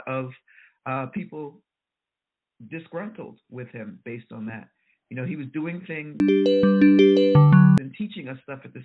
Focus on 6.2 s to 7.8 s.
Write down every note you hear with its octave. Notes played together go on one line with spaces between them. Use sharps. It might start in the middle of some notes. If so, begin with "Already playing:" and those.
Already playing: G3 D4
G4
B4
G3
D4
G4
B4
D3
F#3